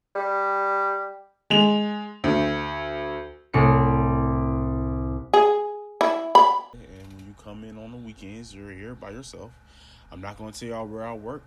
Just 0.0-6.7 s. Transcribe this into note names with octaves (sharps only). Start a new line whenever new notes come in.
G3
G#3 F7
D2
C2 A2 C7 C#7
G#4
E4
B5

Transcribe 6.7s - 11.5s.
And when you come in on the weekends, you're here by yourself. I'm not going to tell y'all where I work.